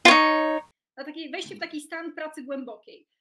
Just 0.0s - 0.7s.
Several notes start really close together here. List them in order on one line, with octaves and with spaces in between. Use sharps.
F4 C#5 D#4